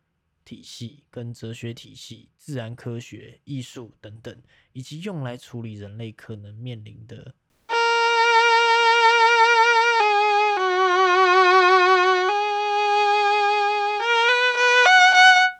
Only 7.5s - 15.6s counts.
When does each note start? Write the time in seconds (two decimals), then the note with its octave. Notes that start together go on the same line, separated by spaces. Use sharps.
7.72 A#4
10.00 G#4
10.57 F#4
12.29 G#4
14.00 A#4
14.28 B4
14.57 B4
14.86 F#5
15.15 F#5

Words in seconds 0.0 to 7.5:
体系跟哲学体系、自然科学、艺术等等，以及用来处理人类可能面临的